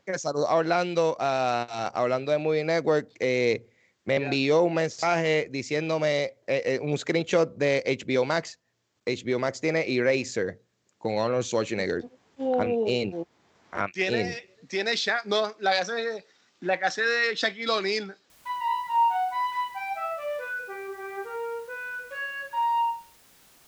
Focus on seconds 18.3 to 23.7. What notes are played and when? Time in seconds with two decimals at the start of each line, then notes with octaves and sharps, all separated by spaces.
18.45 B5
18.61 A#5
18.67 B5
18.88 A#5
19.09 F#5
19.31 B5
19.52 B5
19.74 G5
19.95 E5
20.17 D5
20.38 B4
20.67 G4
20.96 G4
21.24 A#4
21.67 B4
22.10 C#5
22.53 A#5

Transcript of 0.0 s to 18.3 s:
qué? Saludos a Orlando, hablando de Movie Network. Eh, me envió un mensaje diciéndome eh, eh, un screenshot de HBO Max. HBO Max tiene Eraser con Arnold Schwarzenegger. I'm in. tiene, tiene no, la que hace, la que hace de Shaquille O'Neal